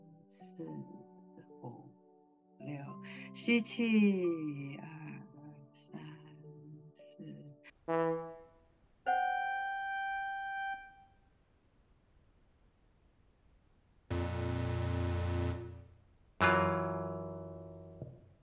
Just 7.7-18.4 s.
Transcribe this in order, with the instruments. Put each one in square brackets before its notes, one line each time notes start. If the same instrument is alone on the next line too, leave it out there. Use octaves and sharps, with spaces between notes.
[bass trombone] E3
[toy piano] C5 F#5 [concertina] G5
[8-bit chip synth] F2 A#2
[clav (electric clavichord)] F#2 E3 F#3 F4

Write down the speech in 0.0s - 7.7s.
四五六，吸气，二三四，